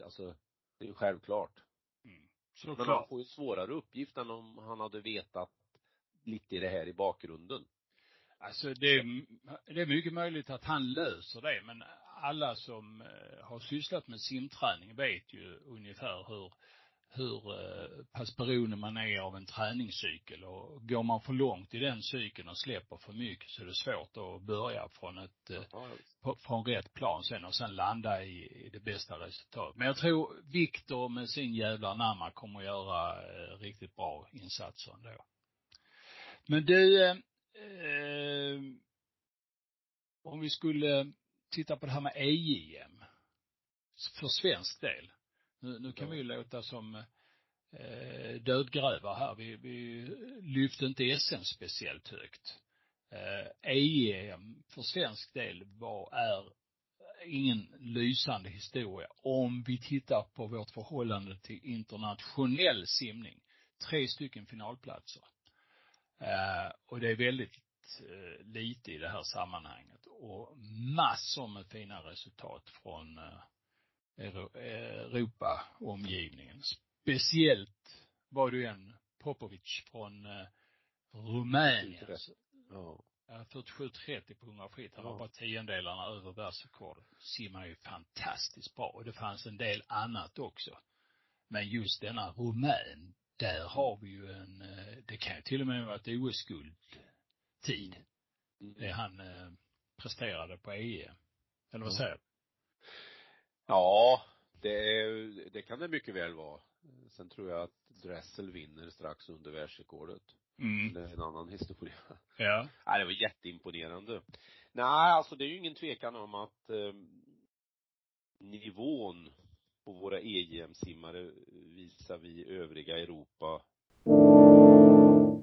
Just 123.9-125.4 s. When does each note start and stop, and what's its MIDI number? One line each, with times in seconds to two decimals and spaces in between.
124.08 125.37 41
124.08 125.37 45
124.08 125.37 51
124.08 125.37 57
124.08 125.37 62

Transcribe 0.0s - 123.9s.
Alltså, det är ju självklart. Mm. Såklart. Men han får ju svårare uppgift än om han hade vetat lite i det här i bakgrunden. Alltså det, det är mycket möjligt att han löser det, men alla som eh, har sysslat med simträning vet ju ungefär hur, hur eh, pass beroende man är av en träningscykel och går man för långt i den cykeln och släpper för mycket så är det svårt att börja från ett, eh, på, från rätt plan sen och sen landa i, i det bästa resultatet. Men jag tror Viktor med sin jävla namma kommer att göra riktigt bra insatser ändå. Men du, eh, om vi skulle titta på det här med EJM för svensk del. Nu, nu kan ja. vi ju låta som eh, dödgrävare här. Vi, vi lyfte inte SM speciellt högt. Eh, EM för svensk del var, är ingen lysande historia om vi tittar på vårt förhållande till internationell simning. Tre stycken finalplatser. Eh, och det är väldigt eh, lite i det här sammanhanget och massor med fina resultat från eh, Europa omgivningen. Speciellt var det ju en Popovic från Rumänien. Ja. 47-30 på 100 fritt. Han var bara tiondelarna över världsrekordet. Simmar ju fantastiskt bra och det fanns en del annat också. Men just denna rumän, där har vi ju en, eh, det kan ju till och med vara ett OS-guldtid. Mm. Det han eh, presterade på EM. Eller vad säger du? Ja, det, det kan det mycket väl vara. Sen tror jag att Dressel vinner strax under världsrekordet. Mm. Det är en annan historia. Ja. Nej, det var jätteimponerande. Nej, alltså det är ju ingen tvekan om att eh, nivån på våra EGM-simmare visar vi övriga Europa